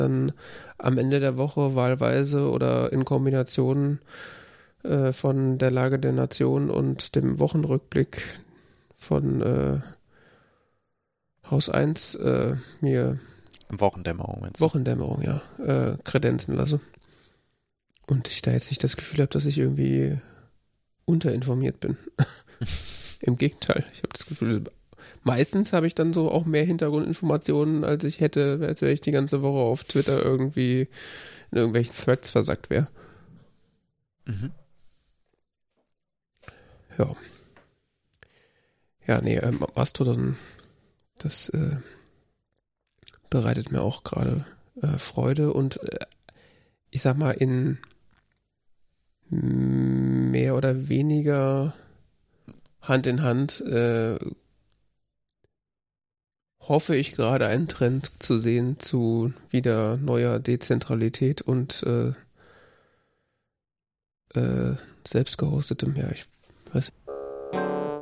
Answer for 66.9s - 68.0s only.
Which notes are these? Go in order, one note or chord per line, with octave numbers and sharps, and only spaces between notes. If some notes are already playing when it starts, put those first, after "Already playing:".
C#2
D3 F#3 C4 C5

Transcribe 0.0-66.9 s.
dann am Ende der Woche wahlweise oder in Kombination äh, von der Lage der Nation und dem Wochenrückblick von äh, Haus 1 äh, mir Wochendämmerung. wenn's- Wochendämmerung, ja, äh, kredenzen lasse. Und ich da jetzt nicht das Gefühl habe, dass ich irgendwie unterinformiert bin. Im Gegenteil, ich habe das Gefühl, meistens habe ich dann so auch mehr Hintergrundinformationen, als ich hätte, als wäre ich die ganze Woche auf Twitter irgendwie in irgendwelchen Threads versackt wäre. Mhm. Ja. Ja, nee, ähm, Mastodon, das äh, bereitet mir auch gerade äh, Freude und äh, ich sag mal, in mehr oder weniger Hand in Hand äh, hoffe ich gerade einen Trend zu sehen zu wieder neuer Dezentralität und äh, äh, selbst gehostetem. Ja, ich weiß